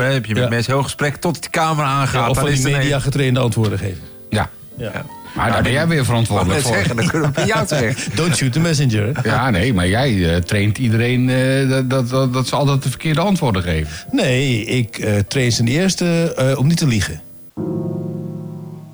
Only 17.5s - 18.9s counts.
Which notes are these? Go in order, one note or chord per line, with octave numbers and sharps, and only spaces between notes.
A2 D#3 F3 F#3